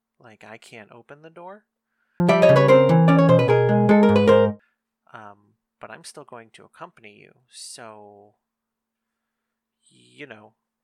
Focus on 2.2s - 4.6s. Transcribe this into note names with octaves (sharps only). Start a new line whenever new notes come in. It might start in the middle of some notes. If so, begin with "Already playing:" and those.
Already playing: F3
G3 D5 E5
C#5 D#5
C#3
B4 C#5
C4 A#4 C5
E3
C#4 D5
C#5
B2 C5
B4
B2 G#4 A#4
G#3
G#3 A4
A#4
G#2
B4
G#2 A#4 C5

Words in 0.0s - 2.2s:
Like, I can't open the door.